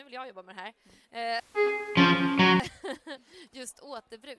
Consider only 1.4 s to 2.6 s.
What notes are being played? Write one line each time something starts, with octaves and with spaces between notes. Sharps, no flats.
G#4
F3 C#4
F#3